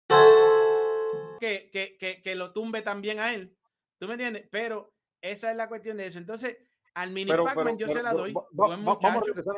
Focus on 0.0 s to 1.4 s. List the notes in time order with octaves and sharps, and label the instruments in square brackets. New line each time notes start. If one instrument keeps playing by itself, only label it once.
[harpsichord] F#4 A4 C5 E5 F#5 G#5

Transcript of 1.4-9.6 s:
que, que, que, que lo tumbe también a él. ¿Tú me entiendes? Pero esa es la cuestión de eso. Entonces, al mini Pac-Man yo pero- se la doy. va- va- vamos a regresar